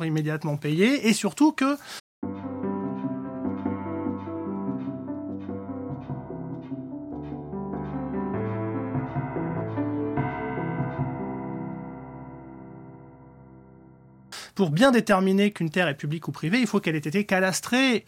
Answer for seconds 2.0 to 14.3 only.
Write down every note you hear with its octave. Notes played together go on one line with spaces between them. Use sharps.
G2
C4
G3
C3
C3
C4
G2
G2
E4
G2
E4
G3
C3
C3
D4
G2
G2
C4
C2
C2
E3
C3
C3
D4
D2
D2
G3
D2
C4
G3
A2
E4
C4
C2
C2
E3
A2
D4
A3
C2
A3
E3
C2
C2
G3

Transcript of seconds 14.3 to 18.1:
pour bien déterminer qu'une terre est publique ou privée, il faut qu'elle ait été cadastrée